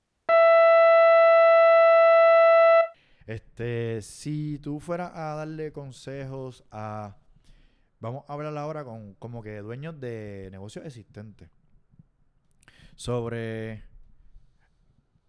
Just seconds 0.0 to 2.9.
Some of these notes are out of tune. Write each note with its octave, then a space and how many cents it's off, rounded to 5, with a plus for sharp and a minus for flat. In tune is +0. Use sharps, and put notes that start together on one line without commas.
E5 +15